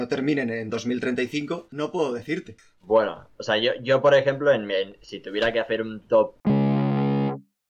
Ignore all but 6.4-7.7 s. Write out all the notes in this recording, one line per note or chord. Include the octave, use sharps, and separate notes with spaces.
C#3 G#3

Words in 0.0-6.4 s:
no terminen en 2035, no puedo decirte. Bueno, o sea, yo, yo por ejemplo, en, en- si tuviera que hacer un top